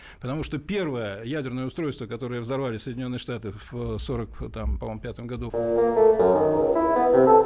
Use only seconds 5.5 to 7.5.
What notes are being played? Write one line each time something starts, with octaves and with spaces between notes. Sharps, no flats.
A#2
A#3
A3
F#2
D#3
C#2
E4
B3
C3
A4